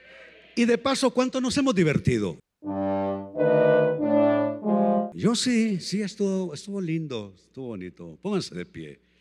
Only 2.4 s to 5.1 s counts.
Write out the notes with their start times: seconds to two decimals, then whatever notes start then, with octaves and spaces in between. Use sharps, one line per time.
2.64 G2 D4
3.35 D2 D#3 D4 B4 D#5
3.98 A2 D4
4.63 F3 G3 G#3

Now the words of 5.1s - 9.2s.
Yo sí, sí, estuvo, estuvo lindo, estuvo bonito. Pónganse de pie,